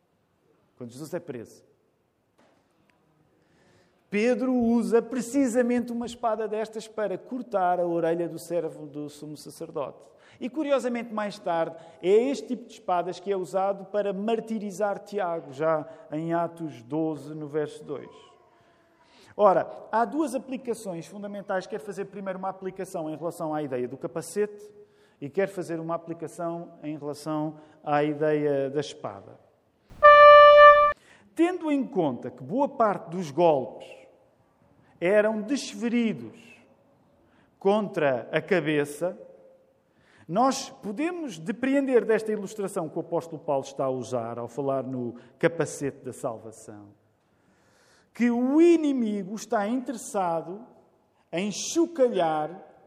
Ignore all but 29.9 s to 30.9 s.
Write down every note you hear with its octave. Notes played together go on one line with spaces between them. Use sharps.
D5